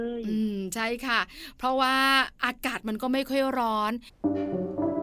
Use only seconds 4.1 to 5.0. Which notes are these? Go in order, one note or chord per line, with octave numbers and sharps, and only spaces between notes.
G2 D4
F#3
D4
E4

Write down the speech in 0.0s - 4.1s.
ย อืมใช่ค่ะเพราะว่าอากาศมันก็ไม่ค่อยร้อน